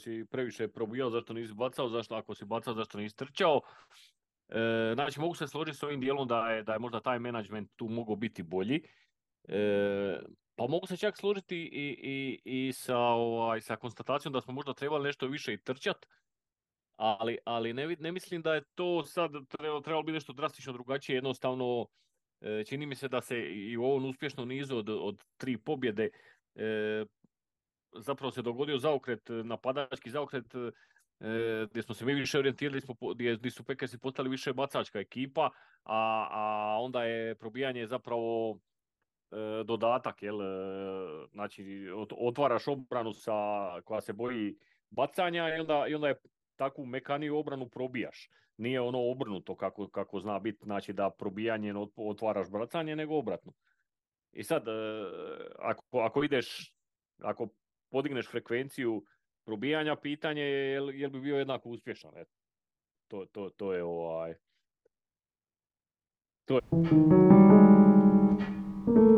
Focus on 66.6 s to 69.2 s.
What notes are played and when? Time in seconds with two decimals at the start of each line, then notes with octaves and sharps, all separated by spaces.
66.72 E3
66.91 D#3
67.11 F#3
67.30 G3
67.50 G#3
68.87 A#3
68.96 A3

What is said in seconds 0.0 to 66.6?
si previše probijao, zašto nisi bacao, zašto ako si bacao, zašto nisi trčao. E, znači mogu se složiti s ovim dijelom da je, da je možda taj management tu mogao biti bolji. pa mogu se čak složiti i, i, i sa, ovaj, sa konstatacijom da smo možda trebali nešto više i trčati ali, ali ne, ne mislim da je to sad trebalo, trebalo biti nešto drastično drugačije, jednostavno e, čini mi se da se i u ovom uspješnom nizu od, od tri pobjede e, zapravo se dogodio zaokret, napadački zaokret e, gdje smo se mi više orijentirali, gdje, gdje su Packersi postali više bacačka ekipa, a, a onda je probijanje zapravo dodatak, jel? znači otvaraš obranu sa, koja se boji bacanja i onda, i onda je takvu mekaniju obranu probijaš. Nije ono obrnuto kako, kako zna biti, znači da probijanje otvaraš bracanje, nego obratno. I sad, e, ako, ako ideš, ako podigneš frekvenciju probijanja, pitanje je jel, jel bi bio jednako uspješan. To, to, to je ovaj... To